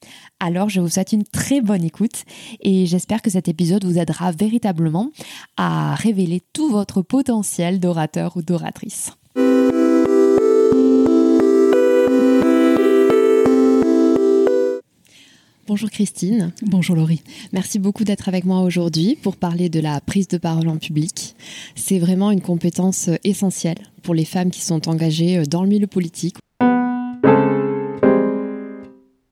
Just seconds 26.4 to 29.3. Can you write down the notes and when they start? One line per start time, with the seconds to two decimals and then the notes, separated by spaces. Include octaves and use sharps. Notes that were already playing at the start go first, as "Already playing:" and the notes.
26.61 B3
27.24 C#3 G#3 C4 G#4 A4
28.03 G3 G#3 C4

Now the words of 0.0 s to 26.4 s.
Alors je vous souhaite une très bonne écoute et j'espère que cet épisode vous aidera véritablement à révéler tout votre potentiel d'orateur ou d'oratrice. Bonjour Christine. Bonjour Laurie. Merci beaucoup d'être avec moi aujourd'hui pour parler de la prise de parole en public. C'est vraiment une compétence essentielle pour les femmes qui sont engagées dans le milieu politique